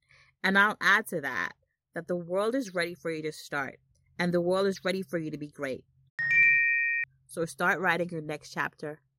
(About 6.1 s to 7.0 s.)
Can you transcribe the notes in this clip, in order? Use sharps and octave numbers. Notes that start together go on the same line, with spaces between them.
A#6
D7
D#7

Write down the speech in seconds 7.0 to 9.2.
So start writing your next chapter